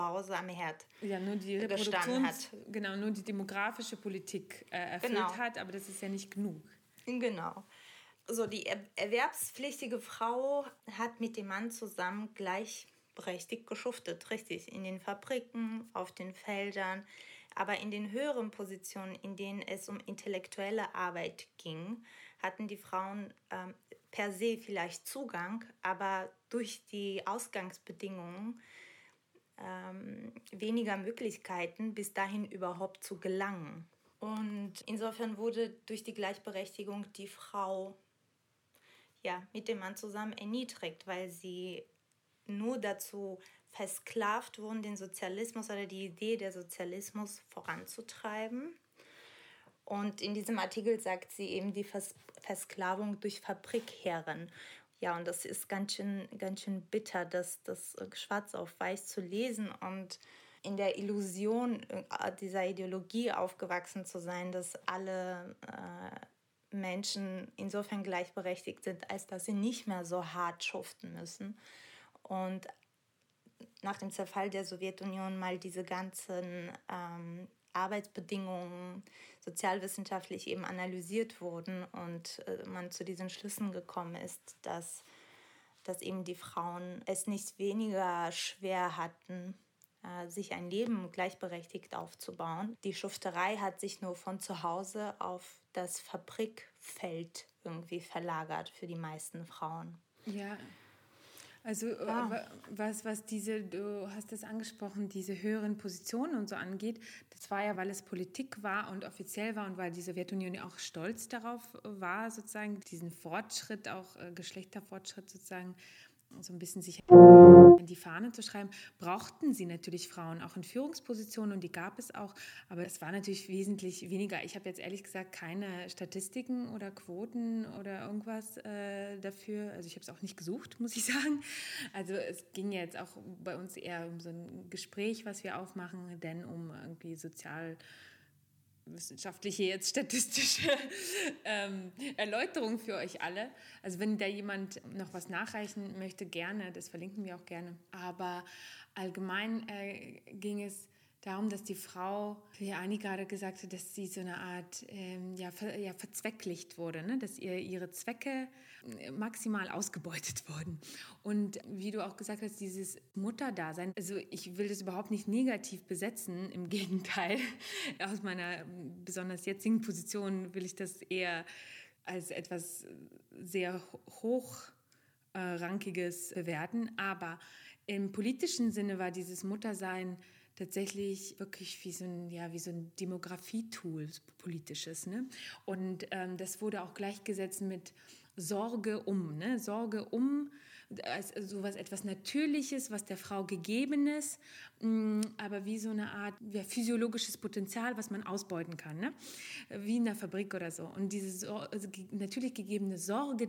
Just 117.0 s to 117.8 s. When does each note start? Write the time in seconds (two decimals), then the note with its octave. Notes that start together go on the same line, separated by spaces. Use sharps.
117.11 A#2 F3 F#3 F4
117.40 F#2 C#3 F#3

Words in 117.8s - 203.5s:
an die Fahne zu schreiben, brauchten sie natürlich Frauen auch in Führungspositionen und die gab es auch, aber es war natürlich wesentlich weniger. Ich habe jetzt ehrlich gesagt keine Statistiken oder Quoten oder irgendwas äh, dafür. Also ich habe es auch nicht gesucht, muss ich sagen. Also es ging jetzt auch bei uns eher um so ein Gespräch, was wir aufmachen, denn um irgendwie sozial wissenschaftliche, jetzt statistische ähm, Erläuterung für euch alle. Also wenn da jemand noch was nachreichen möchte, gerne, das verlinken wir auch gerne. Aber allgemein äh, ging es darum, dass die Frau, wie Anni gerade gesagt hat, dass sie so eine Art ähm, ja, ver, ja, verzwecklicht wurde, ne? dass ihr ihre Zwecke äh, maximal ausgebeutet wurden. Und wie du auch gesagt hast, dieses Mutterdasein, also ich will das überhaupt nicht negativ besetzen, im Gegenteil. Aus meiner besonders jetzigen Position will ich das eher als etwas sehr hochrankiges bewerten. Aber im politischen Sinne war dieses Muttersein tatsächlich wirklich wie so ein, ja, wie so ein Demografietool, politisches. Ne? Und ähm, das wurde auch gleichgesetzt mit Sorge um, ne? Sorge um als sowas etwas Natürliches, was der Frau gegeben ist, mm, aber wie so eine Art ja, physiologisches Potenzial, was man ausbeuten kann, ne? wie in der Fabrik oder so. Und diese also natürlich gegebene Sorge